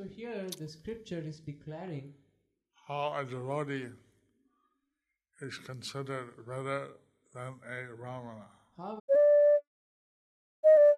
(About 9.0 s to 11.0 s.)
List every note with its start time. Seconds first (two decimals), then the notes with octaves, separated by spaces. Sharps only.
9.09 C#5
9.15 D5
10.64 D#5
10.77 D5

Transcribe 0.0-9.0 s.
here the scripture is declaring how a devotee is considered better than a Brahmana. How